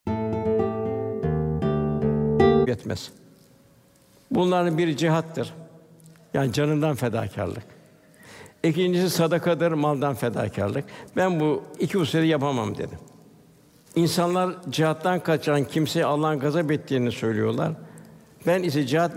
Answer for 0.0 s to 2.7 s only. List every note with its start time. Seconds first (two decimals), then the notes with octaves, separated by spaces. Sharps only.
0.07 A2 A4
0.33 A4
0.45 A2
0.59 G4
0.85 C4
1.23 D#2
1.62 D2 G4
2.02 D2
2.39 A#3 G4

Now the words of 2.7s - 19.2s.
yetmez. Bunların biri cihattır. Yani canından fedakarlık. İkincisi sadakadır, maldan fedakarlık. Ben bu iki hususları yapamam dedim. İnsanlar cihattan kaçan kimseye Allah'ın gazap ettiğini söylüyorlar. Ben ise cihat